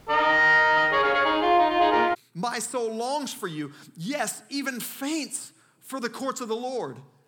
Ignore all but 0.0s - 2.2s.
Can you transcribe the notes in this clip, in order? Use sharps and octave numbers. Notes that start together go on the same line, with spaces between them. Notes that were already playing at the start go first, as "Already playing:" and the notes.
A#4 D#5
G#4 C#5
C#5 F5
G#4 C#5
D#4 G#4
F4
D#4
F4
D#4 G#4
F4 A#4